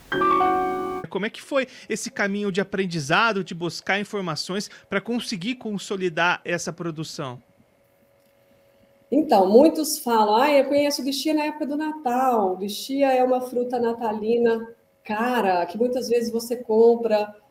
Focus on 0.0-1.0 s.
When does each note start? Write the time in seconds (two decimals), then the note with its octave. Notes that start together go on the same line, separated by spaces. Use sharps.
0.12 F#3 C#4 E4 G6
0.21 D6
0.30 C#6
0.40 F#5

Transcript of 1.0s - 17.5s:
Como é que foi esse caminho de aprendizado, de buscar informações para conseguir consolidar essa produção? Então, muitos falam, ah, eu conheço lixia na época do Natal. Lixia é uma fruta natalina cara, que muitas vezes você compra